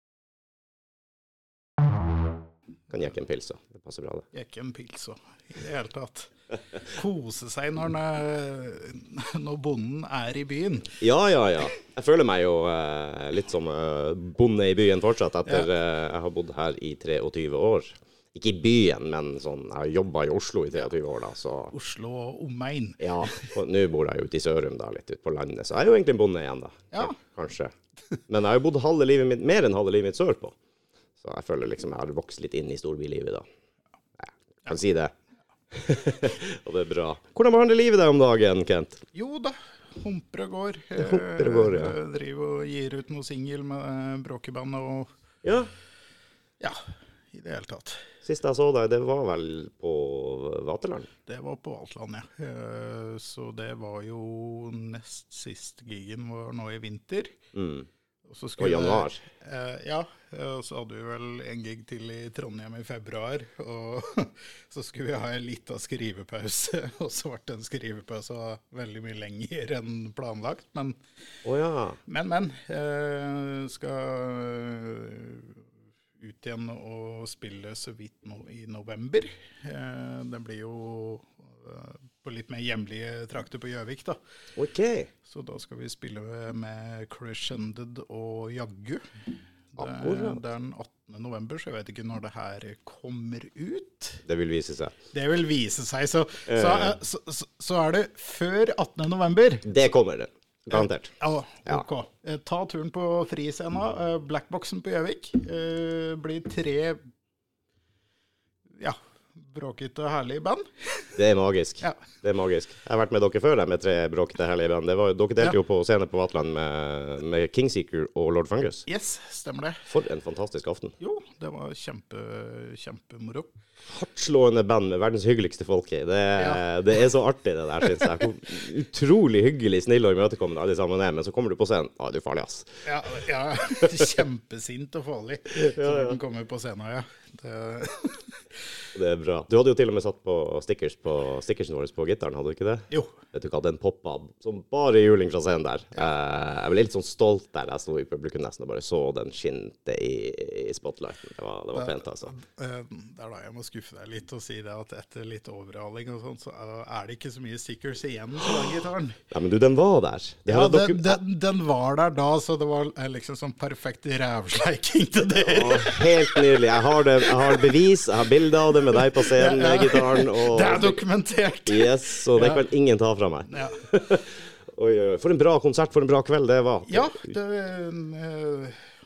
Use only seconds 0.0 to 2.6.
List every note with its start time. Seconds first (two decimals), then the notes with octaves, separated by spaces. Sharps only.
1.78 D3
1.89 G#2
2.00 E2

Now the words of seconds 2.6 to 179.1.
Kan jekke en pils, òg. Det passer bra, det. jeg ikke en pils òg, i det hele tatt. Kose seg når, når bonden er i byen. Ja, ja, ja. Jeg føler meg jo eh, litt som eh, bonde i byen fortsatt, etter eh, jeg har bodd her i 23 år. Ikke i byen, men sånn, jeg har jobba i Oslo i 23 år, da, så Oslo og omegn. Ja, og nå bor jeg jo ute i Sørum, da, litt ute på landet, så jeg er jo egentlig en bonde igjen, da. Ja. Kanskje. Men jeg har jo bodd halve livet mitt, mer enn halve livet mitt sørpå. Så jeg føler liksom jeg har vokst litt inn i storbylivet, da. Jeg kan si det. og det er bra. Hvordan behandler livet deg om dagen, Kent? Jo da, humper og går. humper og går, ja. Jeg Driver og gir ut noe singel med eh, bråkebandet og Ja, Ja, i det hele tatt. sist jeg så deg, det var vel på Vaterland? Det var på Vaterland, ja. Eh, Så det var jo nest sist gigen var nå i vinter. Mm. Og så Og januar. Eh, ja, eh, og så hadde vi vel en gig til i Trondheim i februar. Og så skulle vi ha en liten skrivepause, og så ble den skrivepausen veldig mye lenger enn planlagt. Men, oh, ja. men. men eh, skal ut igjen og spille så vidt nå i november. Eh, det blir jo eh, på litt mer hjemlige trakter på Gjøvik, da. OK. Så da skal vi spille med Crescended og Jaggu. Det, er den 18. november, så jeg vet ikke når det her kommer ut. Det vil vise seg. Det vil vise seg, så, så, så, så, så er det før 18. november. Det kommer det. Garantert. Ja, Ja. ok. Ja. Ta turen på Friscena. eh, Blackboxen på Gjøvik. Eh, Blir tre ja, bråkete, herlige band. Det er magisk. Ja. Det er magisk. Jeg har vært med dere før, med tre bråkete herlige band. Det var, dere delte Ja. jo på scenen på Vatland med, med Kingseeker og Lord Fungus. Yes, stemmer det. For en fantastisk aften. Jo, det var kjempe, kjempemoro. Hardtslående band med verdens hyggeligste folk i. Det, Ja. det er så artig, det der, syns jeg. Hvor utrolig hyggelig, snille og imøtekommende alle sammen er. Men så kommer du på scenen, da er du farlig, ass. Ja, ja kjempesint og farlig. Så den kommer på scenen, ja. Det, Det er bra. Du hadde jo til og med satt på stickers på stickersen vår på gitaren, hadde du ikke det? jo. Vet du hva, den poppa som bare juling fra scenen der. Ja. jeg ble litt sånn stolt der jeg sto i publikum nesten og bare så den skinte i, i spotlighten. Det var, det var pent, altså. eh, Det er da jeg må skuffe deg litt og si det at etter litt overhaling og sånn, så er det ikke så mye stickers igjen på den gitaren. Nei, men du, den var der. Det Ja, den, den, den var der da, så det var eh, liksom sånn perfekt rævsleiking til dere. Helt nydelig. Jeg har, det, jeg har bevis, jeg har bilde av det med deg på scenen med gitaren. Og, Det er dokumentert. Yes, så det kan ingen ta fra meg. Ja, Oi, oi. For en bra konsert, for en bra kveld det var. ja det eh,